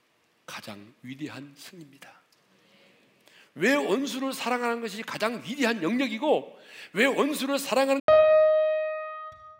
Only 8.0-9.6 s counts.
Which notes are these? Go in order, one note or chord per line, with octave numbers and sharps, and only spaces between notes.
D#5